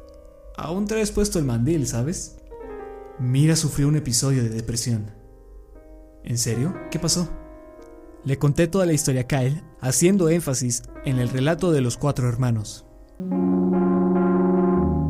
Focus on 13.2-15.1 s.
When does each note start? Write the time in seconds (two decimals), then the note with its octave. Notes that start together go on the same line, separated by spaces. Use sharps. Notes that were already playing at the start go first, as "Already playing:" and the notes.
Already playing: F#3
13.32 C#4 F4
13.52 F#3
13.73 C#4 F4
13.94 F#3
14.15 C#4 F4
14.35 F#3
14.56 C#4 F4
14.77 D#2